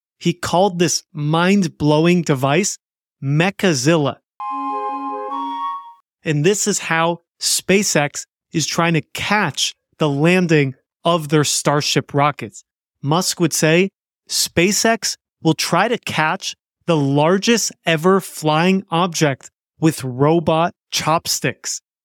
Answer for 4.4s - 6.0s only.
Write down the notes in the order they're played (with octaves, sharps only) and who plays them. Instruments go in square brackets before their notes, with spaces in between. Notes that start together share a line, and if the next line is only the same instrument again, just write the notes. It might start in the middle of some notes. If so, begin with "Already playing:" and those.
Already playing: [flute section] G#5 C6
C#4
G#4 C5
C#4
G#4 C5
C#4 A#5 C#6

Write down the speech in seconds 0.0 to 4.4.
He called this mind blowing device Mechazilla.